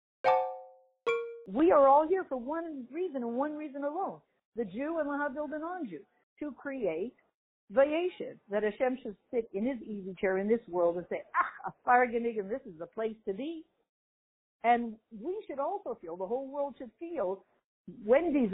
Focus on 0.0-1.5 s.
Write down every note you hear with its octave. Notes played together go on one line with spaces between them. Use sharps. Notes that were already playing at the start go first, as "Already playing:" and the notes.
C5 D#5 F#5 G#5 A5 D6
A#4 C#6 D7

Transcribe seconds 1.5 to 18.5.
We are all here for one reason and one reason alone. The Jew and Lahavdil the non-Jew. To create That Hashem should sit in his easy chair in this world and say, ah, a Faraganig, and this is the place to be. And we should also feel, the whole world should feel, Wendy's